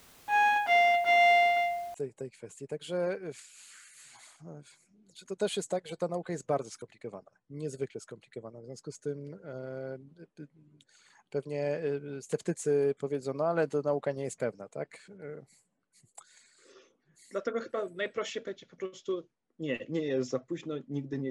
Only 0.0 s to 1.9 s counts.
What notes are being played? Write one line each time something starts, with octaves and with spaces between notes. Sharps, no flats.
G#5
F5
F5